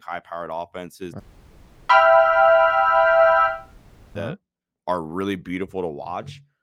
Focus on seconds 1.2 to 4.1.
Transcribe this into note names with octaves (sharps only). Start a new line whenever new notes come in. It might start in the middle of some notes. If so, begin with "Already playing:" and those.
E5 G5 B5 F6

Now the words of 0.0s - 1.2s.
high powered offenses uh-huh.